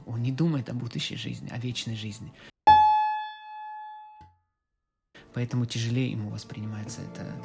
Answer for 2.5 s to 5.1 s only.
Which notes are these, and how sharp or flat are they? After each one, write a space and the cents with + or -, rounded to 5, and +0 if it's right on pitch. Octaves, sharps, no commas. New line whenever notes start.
G#5 +45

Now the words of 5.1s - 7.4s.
поэтому тяжелее ему воспринимается эта